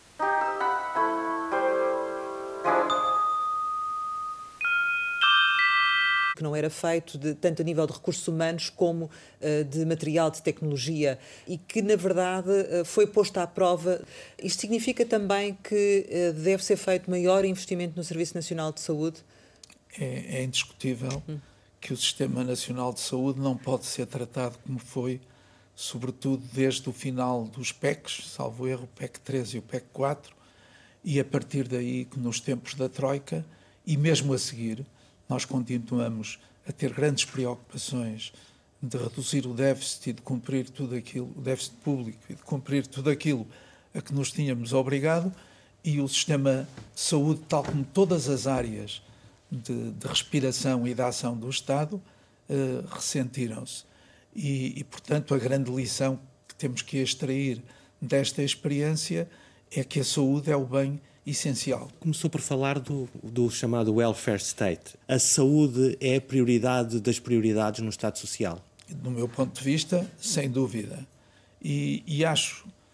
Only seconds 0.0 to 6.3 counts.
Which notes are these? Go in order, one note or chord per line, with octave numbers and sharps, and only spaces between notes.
D#4 G4
E6
F#5 B5
A3 E4 B5
G3 C5
F3 G#3 D4 E4
D#6
F6 D#7
D6 E6 G6 E7 G7
B6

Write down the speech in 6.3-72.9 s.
que não era feito, de, tanto a nível de recursos humanos como uh, de material, de tecnologia, e que, na verdade, uh, foi posto à prova. Isto significa também que uh, deve ser feito maior investimento no Serviço Nacional de Saúde? É, é indiscutível hum. que o Sistema Nacional de Saúde não pode ser tratado como foi sobretudo desde o final dos PECs, salvo erro, PEC 3 e o PEC 4, e a partir daí, nos tempos da Troika, e mesmo a seguir, nós continuamos a ter grandes preocupações de reduzir o déficit e de cumprir tudo aquilo, o déficit público, e de cumprir tudo aquilo a que nos tínhamos obrigado, e o sistema de saúde, tal como todas as áreas de, de respiração e de ação do Estado, uh, ressentiram-se. E, e, portanto, a grande lição que temos que extrair desta experiência é que a saúde é o bem essencial. Começou por falar do, do, chamado welfare state. A saúde é a prioridade das prioridades no Estado Social? Do meu ponto de vista, sem dúvida. E, e acho,